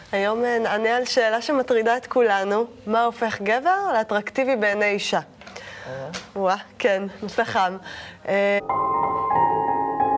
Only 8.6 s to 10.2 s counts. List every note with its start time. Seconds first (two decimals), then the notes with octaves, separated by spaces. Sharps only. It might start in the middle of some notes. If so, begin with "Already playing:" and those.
Already playing: D#6
8.69 C6
8.94 A#5
9.03 C6
9.30 G#5
9.35 A#5
9.68 G#5
10.00 G#5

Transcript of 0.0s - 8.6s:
היום אה, נענה על שאלה שמטרידה את כולנו, מה הופך גבר לאטרקטיבי בעיני אישה? וואה, כן, נושא חם. אה,